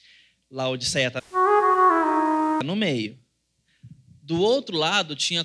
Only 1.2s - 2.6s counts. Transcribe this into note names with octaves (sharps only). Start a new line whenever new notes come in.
F#4
G#4
F#4
F#4
E4
D#4